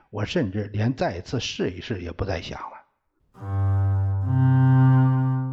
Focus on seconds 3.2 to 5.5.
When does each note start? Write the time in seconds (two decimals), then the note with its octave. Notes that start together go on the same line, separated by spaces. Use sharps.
3.37 G2
4.25 C3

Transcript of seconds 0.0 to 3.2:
我甚至连再一次试一试也不再想了。